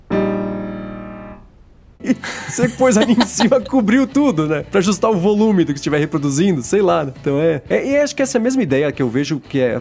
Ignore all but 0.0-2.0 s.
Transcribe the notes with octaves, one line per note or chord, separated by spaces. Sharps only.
A#1 G3 D#4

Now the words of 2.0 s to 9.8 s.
Você pôs ali em cima, cobriu tudo, né? Pra ajustar o volume do que estiver reproduzindo, sei lá, né? Então é. é e acho que essa é a mesma ideia que eu vejo que é a